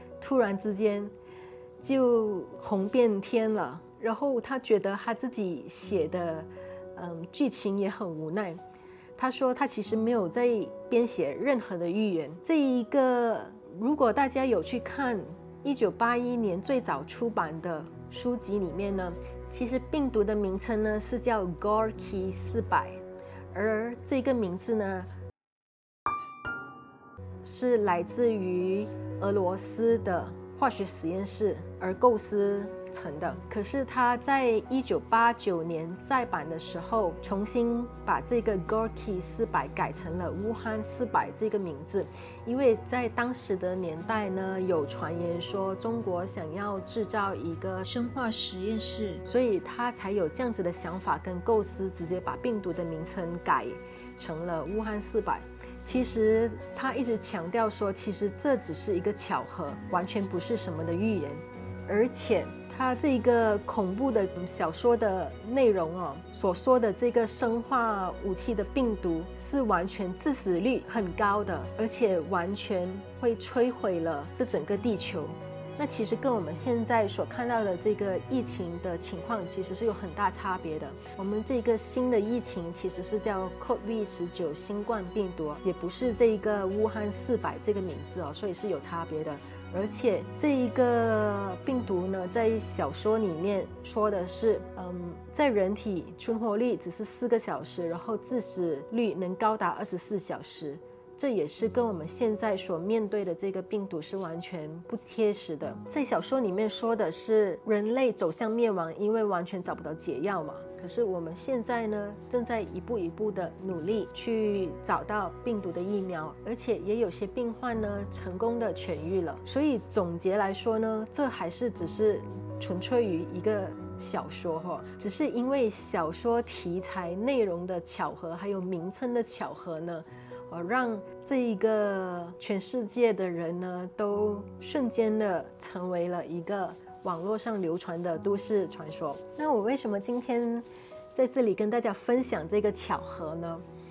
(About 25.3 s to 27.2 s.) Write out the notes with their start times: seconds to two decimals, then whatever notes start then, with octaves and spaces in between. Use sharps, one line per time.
26.06 D6
26.45 F6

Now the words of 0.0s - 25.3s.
突然之间就红遍天了，然后他觉得他自己写的嗯剧情也很无奈。他说他其实没有在编写任何的预言。这一个，如果大家有去看一九八一年最早出版的书籍里面呢？其实病毒的名称呢是叫 Gorky 四百，而这个名字呢